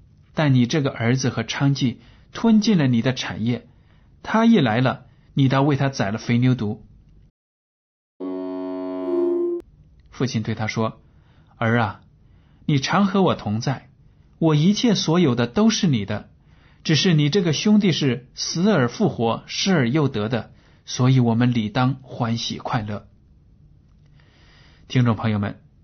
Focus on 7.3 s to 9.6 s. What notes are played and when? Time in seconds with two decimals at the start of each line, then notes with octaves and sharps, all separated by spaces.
8.21 F#2
9.02 F4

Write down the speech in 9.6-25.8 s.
父亲对他说：“儿啊，你常和我同在，我一切所有的都是你的，只是你这个兄弟是死而复活、失而又得的，所以我们理当欢喜快乐。”听众朋友们，